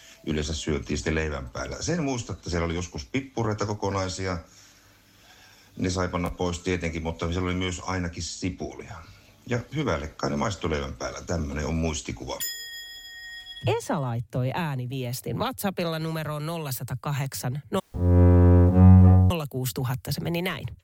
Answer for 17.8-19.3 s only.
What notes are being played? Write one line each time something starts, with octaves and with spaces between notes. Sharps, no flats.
F2
F#2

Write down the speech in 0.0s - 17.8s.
yleensä syötiin sitten leivän päällä. Sen muista, että siellä oli joskus pippureita kokonaisia, ne sai panna pois tietenkin, mutta siellä oli myös ainakin sipulia. Ja hyvälle kai ne maistoleivän päällä. Tämmöinen on muistikuva. Esa laittoi ääniviestin. WhatsAppilla numero on 0108